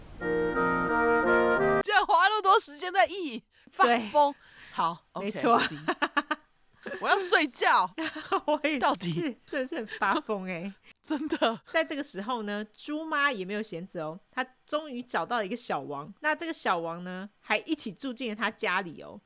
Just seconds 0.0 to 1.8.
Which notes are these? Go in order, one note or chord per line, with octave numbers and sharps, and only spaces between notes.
A#2 F3 D#4 A#4
A#2 F3 C4 D#4 A#4
A#3 D#4 A#4
F3 A#3 F4 A#4 D#5
C3 D#3 A#3 G4 D#5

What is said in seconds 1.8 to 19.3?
这样花那么多时间在意淫发疯。好，没错。我要睡觉，我也是，到底真的是很发疯哎、欸，真的。在这个时候呢，猪妈也没有闲着哦，她终于找到了一个小王。那这个小王呢，还一起住进了他家里哦。